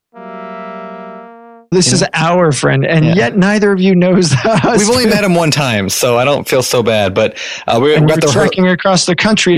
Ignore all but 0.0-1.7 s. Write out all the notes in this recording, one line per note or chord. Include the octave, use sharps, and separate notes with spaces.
F#3 G3 A#3 E5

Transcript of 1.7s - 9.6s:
this is our friend, and yeah. yet neither of you knows the We've only met him one time, so I don't feel so bad. But uh, we're, we're trekking her- across the country